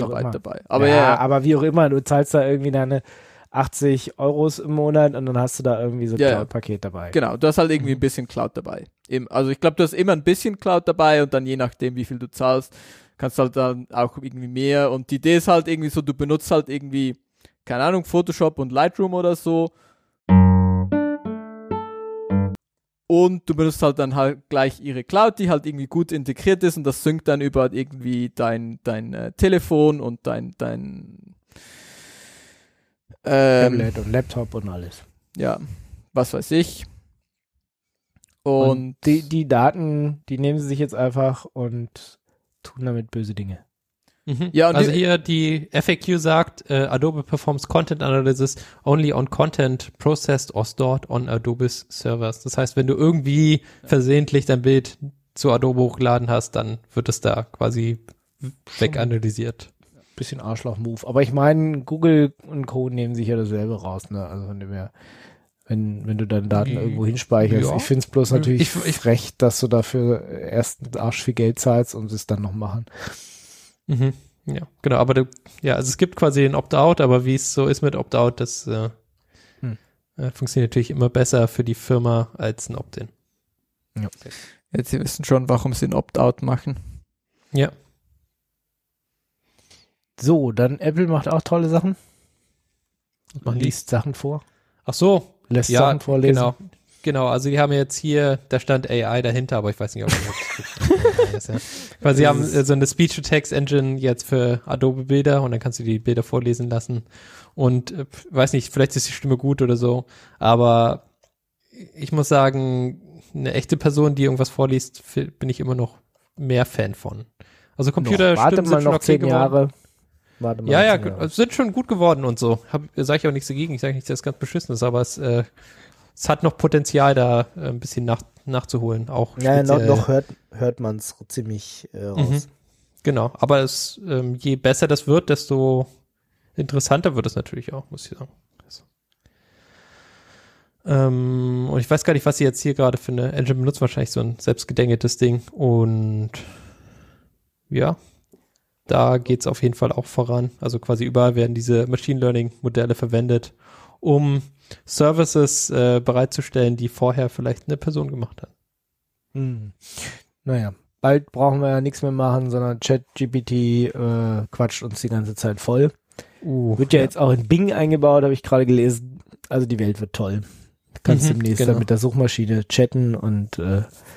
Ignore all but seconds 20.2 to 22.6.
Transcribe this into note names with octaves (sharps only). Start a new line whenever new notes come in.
F#2
D4
A3
A4
G2